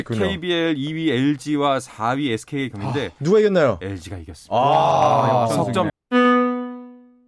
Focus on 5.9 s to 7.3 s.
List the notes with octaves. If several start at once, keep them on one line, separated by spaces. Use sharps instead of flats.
B3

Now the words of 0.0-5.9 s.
KBL 2위 LG와 4위 SK의 경기인데 누가 이겼나요? LG가 이겼습니다. 아, 아, 석점.